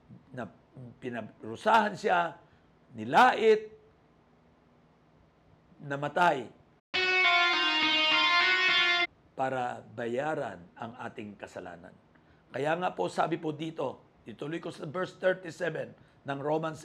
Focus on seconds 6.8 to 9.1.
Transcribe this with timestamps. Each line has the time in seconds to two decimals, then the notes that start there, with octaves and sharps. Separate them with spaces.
6.95 F#4
7.24 F4
7.53 D#4
7.83 D#4
8.12 F4
8.41 F#4
8.69 F4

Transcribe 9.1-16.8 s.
para bayaran ang ating kasalanan. Kaya nga po sabi po dito, ituloy ko sa verse 37 ng Romans